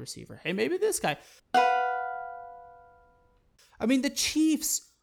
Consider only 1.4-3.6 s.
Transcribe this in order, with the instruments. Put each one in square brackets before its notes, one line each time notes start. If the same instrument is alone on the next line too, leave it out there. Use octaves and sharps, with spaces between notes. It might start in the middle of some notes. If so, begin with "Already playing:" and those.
[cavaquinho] B4 F5 F#5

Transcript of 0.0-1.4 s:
receiver. Hey, maybe this guy.